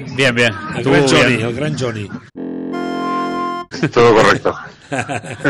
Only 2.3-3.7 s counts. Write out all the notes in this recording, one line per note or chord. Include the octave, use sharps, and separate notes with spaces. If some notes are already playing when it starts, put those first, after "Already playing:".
F1
F4 C6